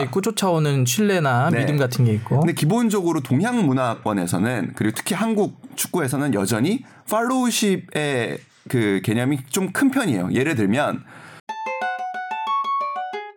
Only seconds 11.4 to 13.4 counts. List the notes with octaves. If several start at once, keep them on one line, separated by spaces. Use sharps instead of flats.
A5
C5
F#5
F#5
F#5
A5
C#6
C#6
D5
F#5
G#4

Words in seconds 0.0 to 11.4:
있고 쫓아오는 신뢰나 네. 믿음 같은 게 있고. 근데 기본적으로 동양 문화권에서는 그리고 특히 한국 축구에서는 여전히 팔로우십의 그 개념이 좀 큰 편이에요. 예를 들면